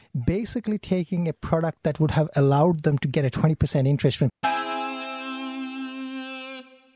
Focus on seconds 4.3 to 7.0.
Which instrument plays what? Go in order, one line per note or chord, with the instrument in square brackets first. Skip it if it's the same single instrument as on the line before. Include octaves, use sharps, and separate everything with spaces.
[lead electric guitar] C4 [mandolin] E4 G#4 G6